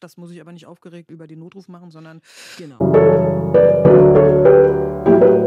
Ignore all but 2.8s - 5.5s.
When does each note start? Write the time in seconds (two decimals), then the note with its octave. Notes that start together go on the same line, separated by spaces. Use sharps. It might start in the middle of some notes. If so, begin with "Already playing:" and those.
Already playing: F#2 C#3 E3 G3
2.94 A4 C#5
3.54 B4 D5
3.85 D2 D3 F#3 B4 D5
4.15 A4 C#5
4.45 G4 B4
5.06 A2 F#3 E4 G4
5.21 G4 B4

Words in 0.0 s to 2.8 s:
Das muss ich aber nicht aufgeregt über den Notruf machen, sondern genau.